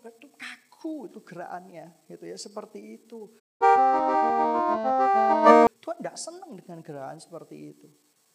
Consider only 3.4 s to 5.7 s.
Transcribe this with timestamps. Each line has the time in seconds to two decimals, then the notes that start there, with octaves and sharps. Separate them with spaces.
3.62 G4 A#4
3.77 C4
3.93 D#4
4.08 G4
4.22 A#3
4.38 D#4
4.53 F4
4.68 A3
4.84 C4
4.99 G4
5.15 A3
5.29 D#4
5.45 A#3 D5